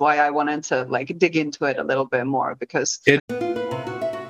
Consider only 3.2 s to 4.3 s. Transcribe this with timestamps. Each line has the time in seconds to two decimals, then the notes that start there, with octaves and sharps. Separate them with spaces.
3.29 B3
3.41 F4
3.56 B4
3.71 C3
3.87 F#4
4.01 E5
4.13 F#4